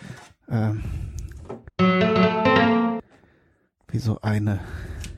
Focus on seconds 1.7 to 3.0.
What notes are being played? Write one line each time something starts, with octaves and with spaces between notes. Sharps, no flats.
F#3
A3
F#3
A3
C4
A#3